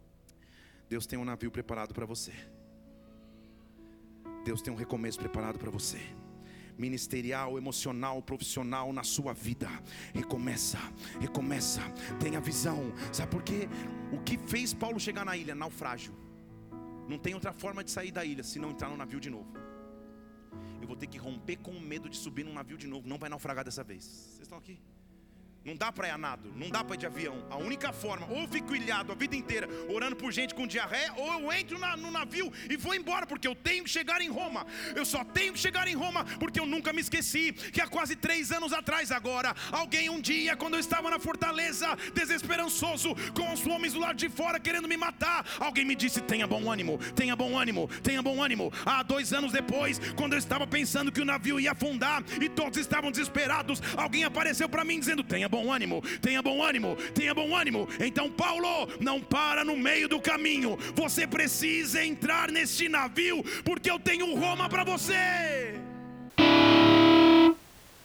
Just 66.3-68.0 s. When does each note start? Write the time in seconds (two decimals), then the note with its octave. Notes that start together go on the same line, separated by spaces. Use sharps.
66.39 D4 E4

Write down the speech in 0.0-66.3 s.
Deus tem um navio preparado para você. Deus tem um recomeço preparado para você ministerial, emocional, profissional na sua vida. Recomeça, recomeça, tenha visão. Sabe por quê? O que fez Paulo chegar na ilha? Naufrágio. Não tem outra forma de sair da ilha se não entrar no navio de novo. Eu vou ter que romper com o medo de subir num navio de novo. Não vai naufragar dessa vez. Vocês estão aqui? Não dá para ir a nado, não dá para ir de avião. A única forma, ou fico ilhado a vida inteira, orando por gente com diarreia, ou eu entro na, no navio e vou embora, porque eu tenho que chegar em Roma. Eu só tenho que chegar em Roma, porque eu nunca me esqueci que há quase três anos atrás, agora, alguém um dia, quando eu estava na fortaleza, desesperançoso, com os homens do lado de fora querendo me matar, alguém me disse: tenha bom ânimo, tenha bom ânimo, tenha bom ânimo. Há dois anos depois, quando eu estava pensando que o navio ia afundar e todos estavam desesperados, alguém apareceu para mim dizendo: tenha bom bom ânimo, tenha bom ânimo, tenha bom ânimo. Então, Paulo, não para no meio do caminho. Você precisa entrar neste navio, porque eu tenho Roma para você.